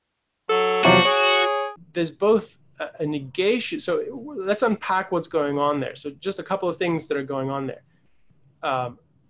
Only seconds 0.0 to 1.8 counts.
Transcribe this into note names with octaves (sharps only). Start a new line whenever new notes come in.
F#3 A4
E2 C3 F3 F#3 D4 F#4
G#4 C#5 D7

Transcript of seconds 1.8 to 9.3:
there's both a, a negation. So let's unpack what's going on there. So just a couple of things that are going on there. Um,